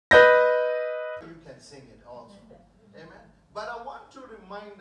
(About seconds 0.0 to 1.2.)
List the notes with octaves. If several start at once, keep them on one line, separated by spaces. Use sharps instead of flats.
B4 D#5 G6 A#6